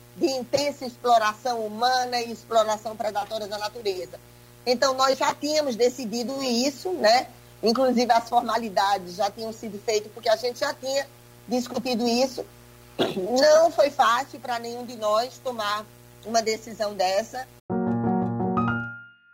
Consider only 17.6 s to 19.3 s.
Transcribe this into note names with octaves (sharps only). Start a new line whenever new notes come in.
F#3 A#3
A#2
F#3 A#3
A#2
F#3 A#3
A#2 D#6
F6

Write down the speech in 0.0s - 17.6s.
de intensa exploração humana e exploração predatória da natureza. Então, nós já tínhamos decidido isso, né? Inclusive, as formalidades já tinham sido feitas, porque a gente já tinha discutido isso. Não foi fácil para nenhum de nós tomar uma decisão dessa.